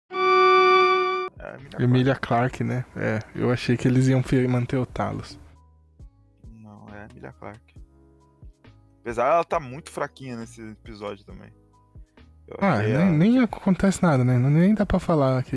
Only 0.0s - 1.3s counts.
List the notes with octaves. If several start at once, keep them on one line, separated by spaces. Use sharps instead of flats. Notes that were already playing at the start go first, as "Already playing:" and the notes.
F#4 D6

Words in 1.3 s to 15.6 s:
É a Emilia Emilia Clarke, né? É, eu achei que eles iam manter o Talos. Não, é a Emilia Clarke. Apesar ela tá muito fraquinha nesse episódio também. Eu Ah, nem, a- nem acontece nada, né? Nem dá pra falar que.